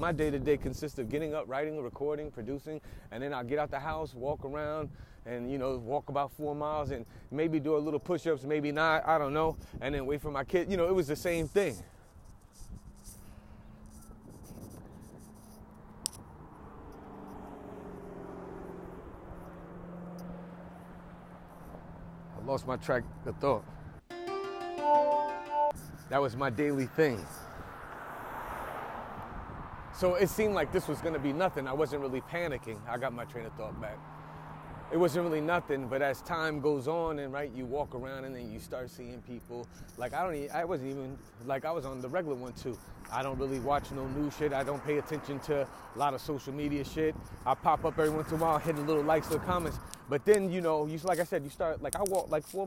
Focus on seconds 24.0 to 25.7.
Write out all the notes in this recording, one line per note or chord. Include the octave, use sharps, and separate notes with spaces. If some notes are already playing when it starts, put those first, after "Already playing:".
F4
G4
F4
F4
D4
C4
G4
F4
D4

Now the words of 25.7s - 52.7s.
That was my daily thing. So it seemed like this was to be nothing. I wasn't really panicking. I got my train of thought back it wasn't really nothing. But as time goes on, and right, you walk around and then you start seeing people. Like I don't, even, I wasn't even like I was on the regular one too. I don't really watch no new shit. I don't pay attention to a lot of social media shit. I pop up every once in a while, hitting little likes, little comments. But then you know, you like I said, you start like I walk like four